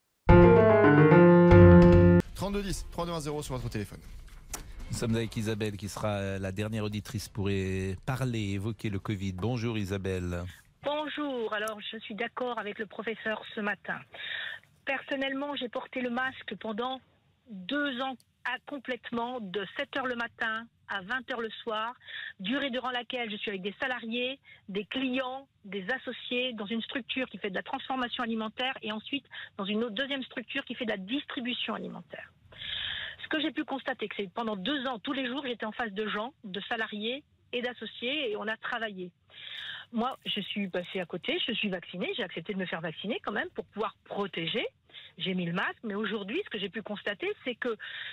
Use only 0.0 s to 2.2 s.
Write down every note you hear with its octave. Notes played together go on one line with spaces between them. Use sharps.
G#2 F3
A#3
A3
G#3
D3
D#3
F3
G2 F3
F#2
F2
F2
F#2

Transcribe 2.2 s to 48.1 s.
3210, 3210 sur votre téléphone. Nous sommes avec Isabelle qui sera la dernière auditrice pour parler, évoquer le Covid. Bonjour Isabelle. Bonjour, alors je suis d'accord avec le professeur ce matin. Personnellement, j'ai porté le masque pendant deux ans à- complètement, de 7 heures le matin à 20 heures le soir, durée durant laquelle je suis avec des salariés, des clients, des associés, dans une structure qui fait de la transformation alimentaire et ensuite dans une deuxième structure qui fait de la distribution alimentaire. Ce que j'ai pu constater, que c'est pendant deux ans, tous les jours, j'étais en face de gens, de salariés et d'associés et on a travaillé. Moi, je suis passée à côté, je suis vaccinée, j'ai accepté de me faire vacciner quand même pour pouvoir protéger. J'ai mis le masque, mais aujourd'hui, ce que j'ai pu constater, c'est que